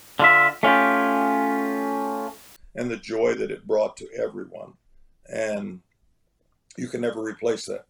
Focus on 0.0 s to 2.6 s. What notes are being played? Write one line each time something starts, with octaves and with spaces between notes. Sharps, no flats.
D3 F4 E5
A3 C#4 F4 G4